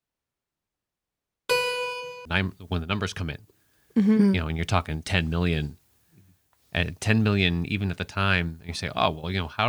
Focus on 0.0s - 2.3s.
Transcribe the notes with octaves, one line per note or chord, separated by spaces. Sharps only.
B4